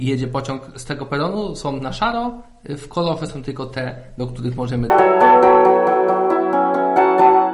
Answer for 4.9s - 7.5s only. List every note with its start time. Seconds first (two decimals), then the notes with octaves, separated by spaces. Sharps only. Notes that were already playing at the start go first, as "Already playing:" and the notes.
Already playing: G3 E4 F#4 A4
4.98 F#3 C#5 E5
5.20 B3 A4 C#5
5.42 F#3 G5 B5
5.65 F#3
5.87 F#3
6.08 F#3
6.30 E4
6.53 C#4
6.74 C#4
6.96 F#3 F#5 A5
7.18 F#3 F#5 A5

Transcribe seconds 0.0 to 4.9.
jedzie pociąg z tego peronu, są na szaro, w kolorowe są tylko te, do których możemy